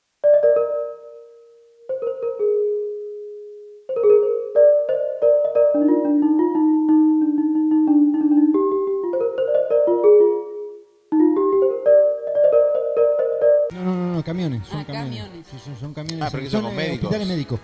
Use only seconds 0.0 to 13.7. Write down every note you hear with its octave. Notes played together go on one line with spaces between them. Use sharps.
D5
D#5
A#4 D5
A#4
C5
A#4
C5
A#4
G#4
C5
A#4
G#4
A#4
C5
A#4 D5
C5 D#5
A#4 D5
D#5
A#4 D5
D4
D#4
F4
D4
D#4
F4
D#4
D#4
D4
D#4
D#4
D#4
D4
D#4
D4
D4
D#4
G4
G4
G4
F4
C5
A#4
C5
D5
C5 D#5
A#4 D5
F4
G#4
F4
D#4
F4
G4
G4
C5
A#4
A#4 D5
D#5
D5
C5 D#5
A#4 D5
C5 D#5
A#4 D5
C5 D#5
D#5
A#4 D5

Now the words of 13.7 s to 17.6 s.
No, no, no, no, camiones. Son Ah, camiones. camiones. Sí, son, son camiones. Ah, pero que son con eh, médicos. hospitales médicos.